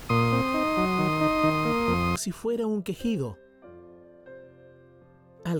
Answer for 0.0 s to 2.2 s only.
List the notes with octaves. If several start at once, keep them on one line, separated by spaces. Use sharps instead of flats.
A#2 C6 D#6
C4
D#4
F#3
D#3
D#4
D#3
A#3
F2